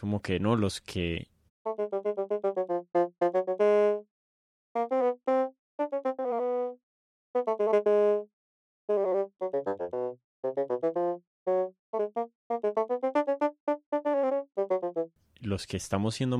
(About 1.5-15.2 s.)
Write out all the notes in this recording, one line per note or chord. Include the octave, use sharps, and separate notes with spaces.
A3
G#3
G3
G#3
G3
G#3
G3
F#3
F3
F3
F3
F#3
F#3
G#3
A#3
C4
B3
C4
D4
C#4
C4
C4
B3
A#3
B3
B3
A3
G#3
A3
G#3
G#3
G#3
G3
F#3
G3
F#3
C#3
G2
F2
B2
C3
C#3
B2
E3
F3
F#3
A3
G#3
A#3
A#3
G#3
A3
B3
C4
D4
C#4
D4
D4
D4
D4
C#4
C4
C#4
G3
F#3
F3
E3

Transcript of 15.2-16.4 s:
los que estamos siendo